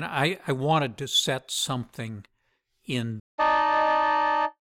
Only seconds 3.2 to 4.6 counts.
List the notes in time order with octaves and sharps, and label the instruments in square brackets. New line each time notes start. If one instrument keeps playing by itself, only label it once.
[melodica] D#4 D5 D#5 A5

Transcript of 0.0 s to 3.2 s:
I, I wanted to set something in